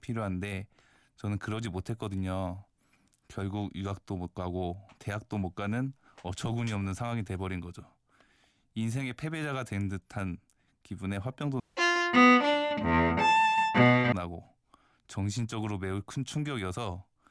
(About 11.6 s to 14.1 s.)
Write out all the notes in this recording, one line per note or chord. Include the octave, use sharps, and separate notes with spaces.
F4
B3
D4
E2
A5
B2